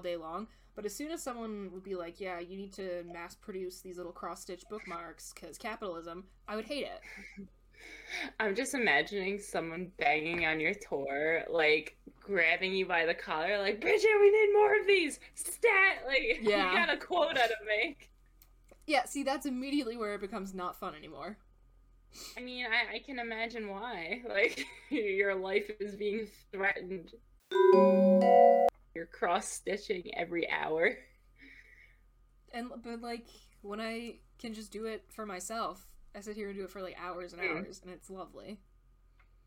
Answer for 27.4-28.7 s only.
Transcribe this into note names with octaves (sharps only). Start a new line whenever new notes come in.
F#4 G4 B5
G3 A#3 C#5
B4 C#5 F5 F#5